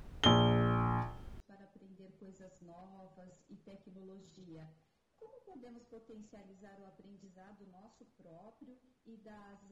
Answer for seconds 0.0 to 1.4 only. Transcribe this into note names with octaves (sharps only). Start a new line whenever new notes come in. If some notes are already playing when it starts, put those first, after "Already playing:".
A#1 G7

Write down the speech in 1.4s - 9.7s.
para aprender coisas novas e tecnologia. Como podemos potencializar o aprendizado nosso próprio e das